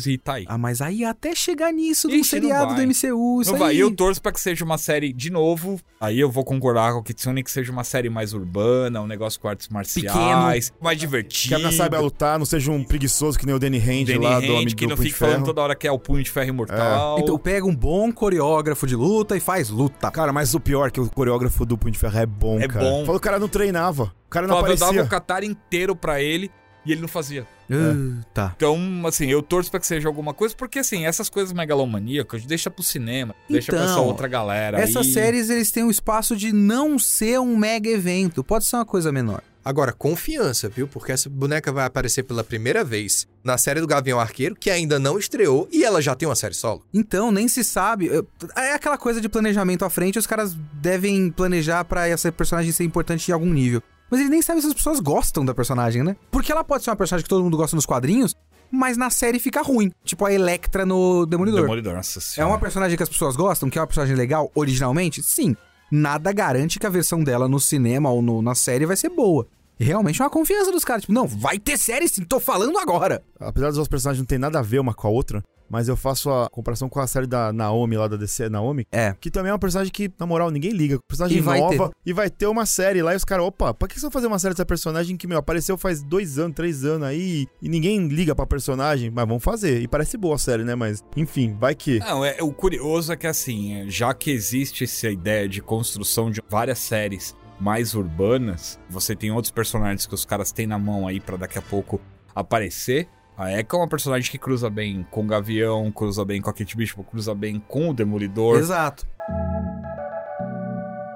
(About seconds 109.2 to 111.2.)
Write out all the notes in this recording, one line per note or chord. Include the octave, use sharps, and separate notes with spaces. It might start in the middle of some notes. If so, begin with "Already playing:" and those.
Already playing: E5 G#5
E2 C#3 F#3 A3
E5 G#5
D5 F#5
E5 G#5
D5 F#5
B2 F#3 A3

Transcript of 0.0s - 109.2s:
e tá aí. Ah, mas aí até chegar nisso do Ixi, seriado do vai. MCU, isso Não vai. aí. E eu torço pra que seja uma série, de novo, aí eu vou concordar com o Kitsune, que seja uma série mais urbana, um negócio com artes marciais, mais Que divertido. a menina saiba lutar, não seja um preguiçoso que nem o Danny Hand Danny lá do Hand, Homem que do não fica falando toda hora que é o punho de ferro imortal. Então pega um bom coreógrafo de luta e faz luta. Cara, mas o pior é que o coreógrafo do Punho de Ferro é bom, É cara. bom. Falou que o cara não treinava. O cara não Falava, eu dava aparecia. o Qatar inteiro pra ele e ele não fazia. Ah, tá. Então, assim, eu torço pra que seja alguma coisa, porque, assim, essas coisas megalomaníacas deixa pro cinema, deixa pra essa Então, outra galera Essas aí. séries, eles têm o espaço de não ser um mega evento. Pode ser uma coisa menor. Agora, confiança, viu? Porque essa boneca vai aparecer pela primeira vez na série do Gavião Arqueiro, que ainda não estreou, e ela já tem uma série solo. Então, nem se sabe. É aquela coisa de planejamento à frente, os caras devem planejar pra essa personagem ser importante em algum nível. Mas eles nem sabem se as pessoas gostam da personagem, né? Porque ela pode ser uma personagem que todo mundo gosta nos quadrinhos, mas na série fica ruim. Tipo a Electra no Demolidor. Demolidor, nossa É senhora. uma personagem que as pessoas gostam, que é uma personagem legal originalmente? Sim. Nada garante que a versão dela no cinema ou no- na série vai ser boa. E realmente é uma confiança dos caras. Tipo, não, vai ter série sim, tô falando agora. Apesar dos dois personagens não terem nada a ver uma com a outra, mas eu faço a comparação com a série da Naomi lá da DC, Naomi, É. que também é uma personagem que, na moral, ninguém liga. Personagem E vai nova e vai ter uma série lá e os caras, opa, pra que vocês vão fazer uma série dessa personagem que, meu, apareceu faz dois anos, três anos aí e ninguém liga pra personagem? Mas vamos fazer. E parece boa a série, né? Mas, enfim, vai que. Não, é, o curioso é que assim, é, já que existe essa ideia de construção de várias séries mais urbanas, você tem outros personagens que os caras têm na mão aí pra daqui a pouco aparecer. A Echo é uma personagem que cruza bem com o Gavião, cruza bem com a Kate Bishop, cruza bem com o Demolidor, Exato.